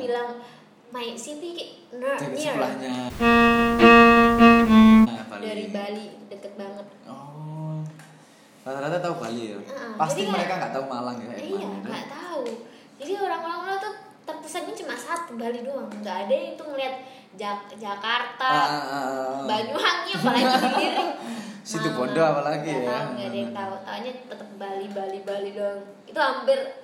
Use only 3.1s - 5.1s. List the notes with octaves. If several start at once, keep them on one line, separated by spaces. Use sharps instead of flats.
A#3
A#3
A#3
A3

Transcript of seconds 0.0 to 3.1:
bilang my city near, near sebelahnya